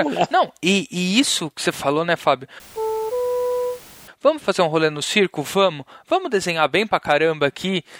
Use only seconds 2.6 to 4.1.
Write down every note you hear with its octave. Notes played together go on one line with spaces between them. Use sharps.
A4
B4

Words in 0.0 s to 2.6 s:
vamos lá. Não, e, e isso que você falou, né, Fábio?